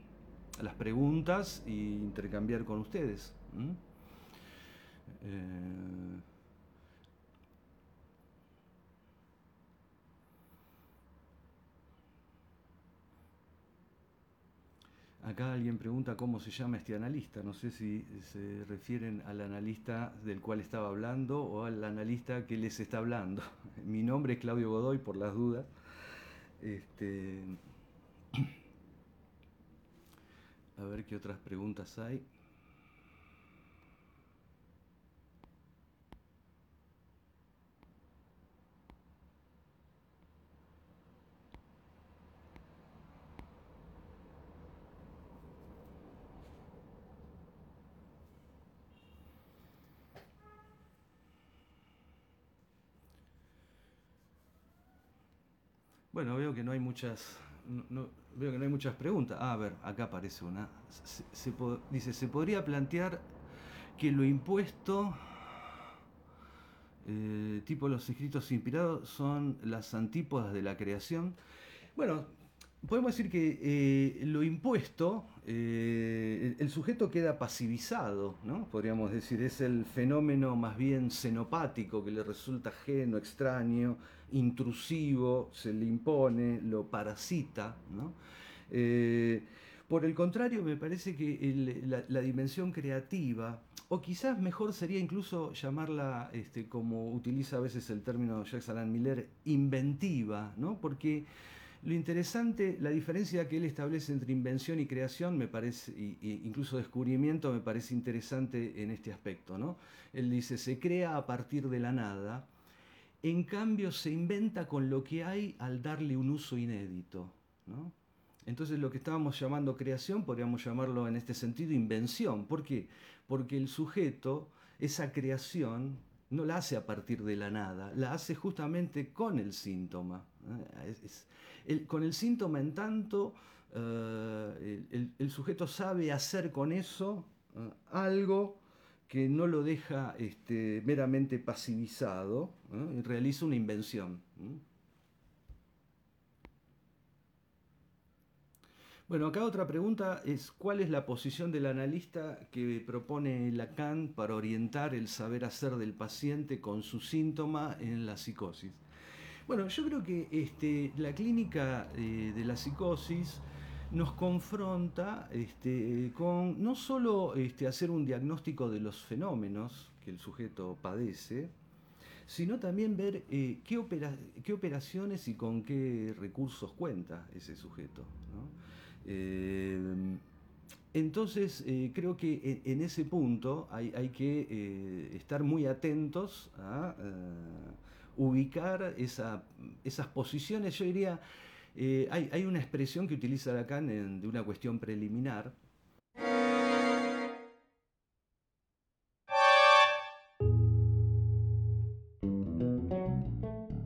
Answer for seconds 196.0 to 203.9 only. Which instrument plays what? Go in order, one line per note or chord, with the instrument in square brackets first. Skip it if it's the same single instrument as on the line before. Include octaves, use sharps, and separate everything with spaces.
[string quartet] B3 C#4 D#4 A#4 F5
[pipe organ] C#5 D5 G5 A5 D6
[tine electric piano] E2 A2 G#4
[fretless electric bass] G2
E2
B2
F2
F#3
C2
A#1
A3
D1